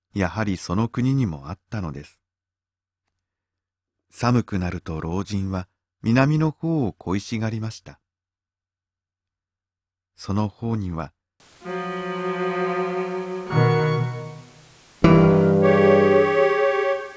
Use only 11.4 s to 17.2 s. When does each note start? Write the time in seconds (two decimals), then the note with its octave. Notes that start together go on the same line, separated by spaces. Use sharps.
11.63 F3 F#3
13.50 B2 D#3 C#6
15.04 G2 D#3 E3
15.62 G4 G#4 C#5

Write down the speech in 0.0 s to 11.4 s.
やはりその国にもあったのです。寒くなると老人は南の方を恋しがりました。その方には